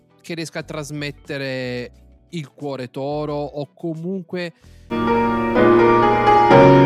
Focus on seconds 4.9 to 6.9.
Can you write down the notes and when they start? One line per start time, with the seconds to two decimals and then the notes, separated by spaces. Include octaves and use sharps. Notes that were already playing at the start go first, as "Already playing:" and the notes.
Already playing: A#2 F#3 A#3 D#4
5.07 A#4
5.55 A#2 G#3 B3 D#4 B4
5.79 A#4
6.03 G#4
6.27 G#4
6.50 C#2 C#3 F#3 B3 A#4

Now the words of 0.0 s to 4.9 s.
che riesca a trasmettere il cuore toro o comunque